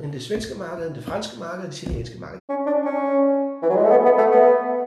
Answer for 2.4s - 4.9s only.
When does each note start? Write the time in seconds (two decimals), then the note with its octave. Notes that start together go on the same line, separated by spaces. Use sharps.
2.49 C#4
2.66 D4
2.85 C#4
3.62 E3
3.70 F#3
3.76 G#3
3.84 A3
3.91 B3
4.05 B3
4.18 A3
4.32 B3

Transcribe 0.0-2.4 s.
end det svenske marked, end det franske marked, og det italienske marked.